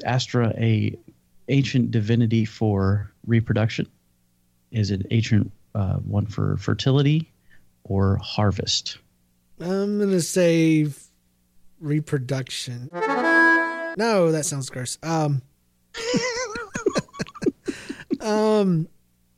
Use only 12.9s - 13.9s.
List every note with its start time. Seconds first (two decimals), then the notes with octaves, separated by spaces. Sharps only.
12.93 F3
13.00 A4
13.08 C#4
13.15 B3
13.22 E4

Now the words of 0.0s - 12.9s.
Astra a ancient divinity for reproduction? Is it ancient uh, one for fertility or harvest? I'm gonna say reproduction.